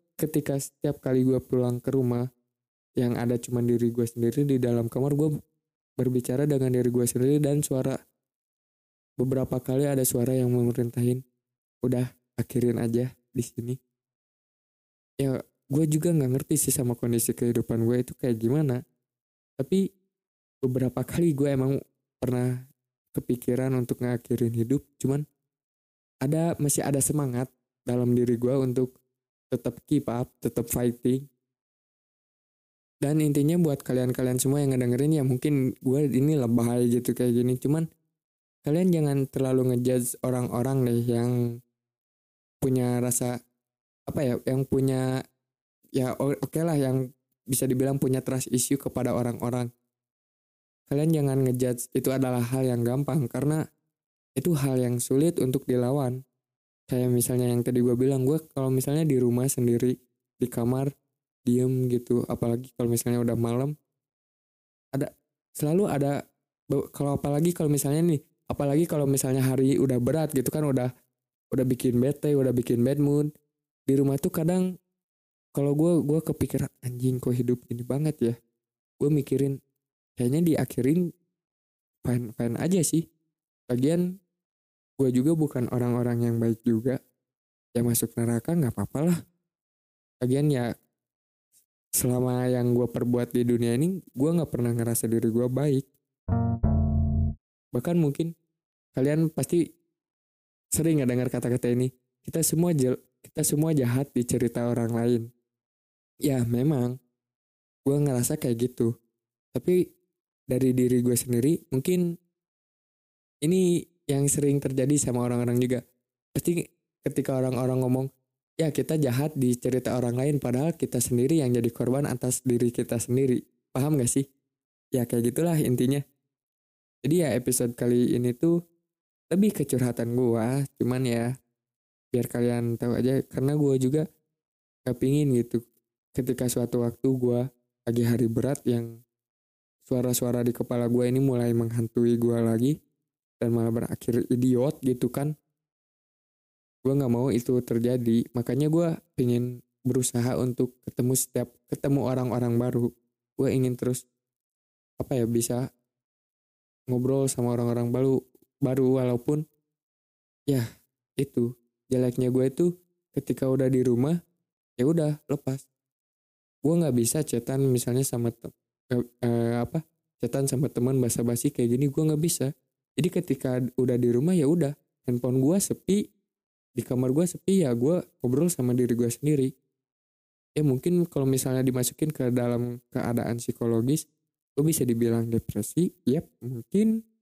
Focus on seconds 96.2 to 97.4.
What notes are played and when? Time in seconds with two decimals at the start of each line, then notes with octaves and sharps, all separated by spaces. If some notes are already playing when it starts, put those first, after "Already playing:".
96.28 F#2 A#2
96.63 F1 E2 C#3 A3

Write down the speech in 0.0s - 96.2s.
ketika setiap kali gue pulang ke rumah yang ada cuma diri gue sendiri di dalam kamar gue berbicara dengan diri gue sendiri dan suara. Beberapa kali ada suara yang memerintahin. Udah akhirin aja di sini ya gue juga nggak ngerti sih sama kondisi kehidupan gue itu kayak gimana. Tapi beberapa kali gue emang pernah kepikiran untuk ngakhirin hidup cuman ada masih ada semangat dalam diri gue untuk tetap keep up tetap fighting. Dan intinya buat kalian-kalian semua yang ngedengerin ya mungkin gue ini lebay gitu kayak gini cuman kalian jangan terlalu ngejudge orang-orang deh yang punya rasa apa ya yang punya ya oke okay lah yang bisa dibilang punya trust issue kepada orang-orang. Kalian jangan ngejudge itu adalah hal yang gampang karena itu hal yang sulit untuk dilawan. Kayak misalnya yang tadi gue bilang gue kalau misalnya di rumah sendiri di kamar diem gitu apalagi kalau misalnya udah malam ada selalu ada kalau apalagi kalau misalnya nih apalagi kalau misalnya hari udah berat gitu kan udah udah bikin bete udah bikin bad mood di rumah tuh kadang kalau gue gue kepikiran anjing kok hidup ini banget ya? Gue mikirin kayaknya diakhirin fine fine aja sih. Bagian gue juga bukan orang-orang yang baik juga. Ya masuk neraka nggak apa-apa lah. Bagian ya selama yang gue perbuat di dunia ini gue nggak pernah ngerasa diri gue baik.